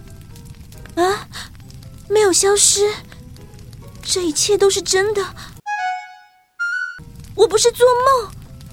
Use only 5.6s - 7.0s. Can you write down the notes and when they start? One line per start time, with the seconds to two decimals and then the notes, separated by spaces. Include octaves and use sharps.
5.66 G#5
5.78 F#5
6.60 F6
6.73 F#6